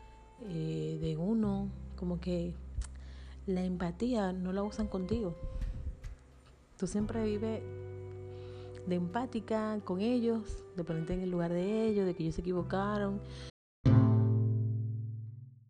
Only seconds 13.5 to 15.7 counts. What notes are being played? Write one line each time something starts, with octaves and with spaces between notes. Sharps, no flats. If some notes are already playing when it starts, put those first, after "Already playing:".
A2 C3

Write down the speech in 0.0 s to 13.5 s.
eh, de uno, como que la empatía no la usan contigo. Tú siempre vives de empática con ellos, de ponerte en el lugar de ellos, de que ellos se equivocaron